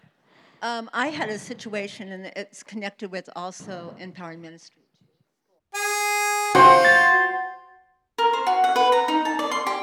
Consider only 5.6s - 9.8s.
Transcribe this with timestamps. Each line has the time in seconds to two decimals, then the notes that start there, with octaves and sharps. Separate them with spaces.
5.75 G#4 G#5
6.55 F4 F#4 C5 G5
6.85 A6
8.18 A#4
8.33 C5
8.47 F#4
8.64 F#5
8.76 B4
8.92 A#5
9.08 D#4
9.25 A5
9.39 D5
9.51 C6
9.66 G4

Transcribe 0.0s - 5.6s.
Um, I had a situation, and it's connected with also empowering ministry.